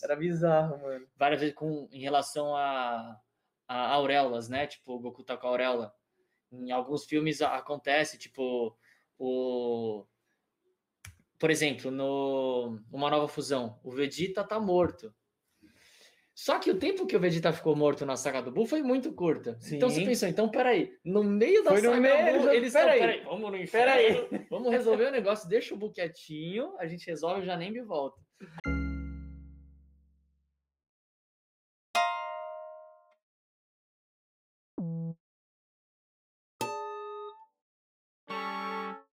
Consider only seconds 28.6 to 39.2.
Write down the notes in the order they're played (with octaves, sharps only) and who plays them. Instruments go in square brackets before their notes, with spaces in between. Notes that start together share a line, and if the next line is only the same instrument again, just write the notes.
[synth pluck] C#2 E3 C#4 F6 C7
[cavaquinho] D#5 F5 A#5 C6
[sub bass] E3
[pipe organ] G#4 D#6 [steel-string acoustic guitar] A5
[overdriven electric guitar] G3 [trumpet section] C#4 A4 [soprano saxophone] C#6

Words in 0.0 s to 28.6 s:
Era bizarro, mano. Várias vezes com, em relação a auréolas, né? Tipo, o Goku tá com a auréola. Em alguns filmes acontece, tipo, o. Por exemplo, no Uma Nova Fusão, o Vegeta tá morto. Só que o tempo que o Vegeta ficou morto na saga do Buu foi muito curta. Sim. Então você pensou, então peraí, no meio da Foi saga meio, do Buu, eles peraí. peraí, vamos no inferno, vamos resolver o negócio, deixa o Buu quietinho, a gente resolve, eu já nem me volto.